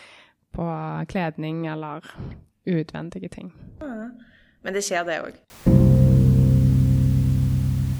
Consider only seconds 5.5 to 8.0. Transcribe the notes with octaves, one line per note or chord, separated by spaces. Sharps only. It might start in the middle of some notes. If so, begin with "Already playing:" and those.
F#1 C2 C4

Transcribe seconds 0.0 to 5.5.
på kledning eller utvendige ting. Men det skjer, det òg?